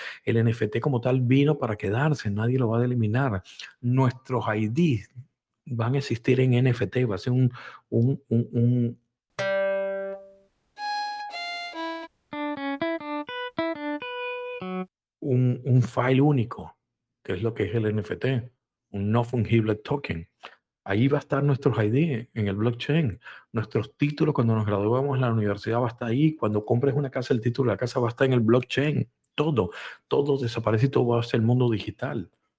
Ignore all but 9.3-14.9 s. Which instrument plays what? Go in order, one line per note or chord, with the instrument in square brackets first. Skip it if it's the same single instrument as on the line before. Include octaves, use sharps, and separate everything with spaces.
[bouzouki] G3
[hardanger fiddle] G#5
F5
E4
[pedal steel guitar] D4
C#4
E4
D4
B4
E4
D4
B4
F#3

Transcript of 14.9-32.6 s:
un, un file único, que es lo que es el NFT, un no fungible token. Ahí va a estar nuestros ID en el blockchain. Nuestros títulos cuando nos graduamos en la universidad va a estar ahí. Cuando compres una casa, el título de la casa va a estar en el blockchain. Todo, todo desaparece y todo va a ser el mundo digital.